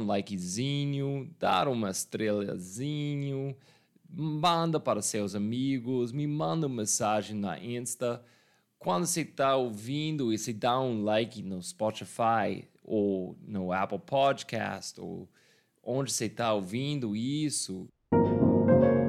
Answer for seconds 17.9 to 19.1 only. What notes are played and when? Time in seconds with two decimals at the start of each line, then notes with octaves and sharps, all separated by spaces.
18.12 G#1 F#2 F3 A#3 A#4
18.26 A#4
18.40 G#1 F#2 F3 A#3
18.68 F#2 C#3 F#3 A#3 C5
18.82 C#5